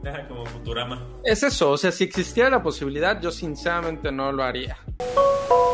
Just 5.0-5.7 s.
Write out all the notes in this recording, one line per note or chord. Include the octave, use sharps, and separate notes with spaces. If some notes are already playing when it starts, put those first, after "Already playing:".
Already playing: B4 F#5
C#5 C#6
B4 F5 B5